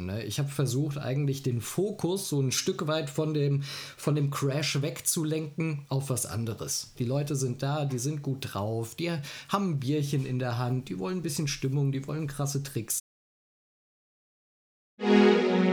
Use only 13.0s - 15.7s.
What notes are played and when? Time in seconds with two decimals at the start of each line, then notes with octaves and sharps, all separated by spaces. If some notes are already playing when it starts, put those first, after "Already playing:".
14.98 G#3 B3 F#4 G#4 A#4
15.29 F#3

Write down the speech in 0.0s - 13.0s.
Ne? Ich habe versucht, eigentlich den Fokus so ein Stück weit von dem, von dem Crash wegzulenken auf was anderes. Die Leute sind da, die sind gut drauf, die haben ein Bierchen in der Hand, die wollen ein bisschen Stimmung, die wollen krasse Tricks